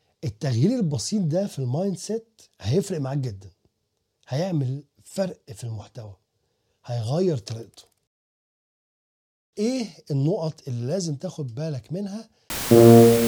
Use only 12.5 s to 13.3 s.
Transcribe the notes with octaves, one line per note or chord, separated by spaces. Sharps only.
A#2